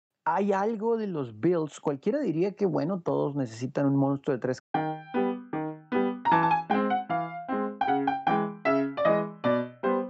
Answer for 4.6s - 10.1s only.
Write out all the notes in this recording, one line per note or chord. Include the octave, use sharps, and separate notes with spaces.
D#3 G5
G3 B3
D#3
G3 B3
A#5
E3 A5
A5
G#5
G#3 C4 G5
F#5
E3 F5
G#3 C4
G5
C#3 F#5
G5
E3 G#3 G5
C#3 E5
D5
E3 G#3 D#5
B2 D5
G3 B3 C5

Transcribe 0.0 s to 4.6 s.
hay algo de los Bills, cualquiera diría que, bueno, todos necesitan un monstruo de tres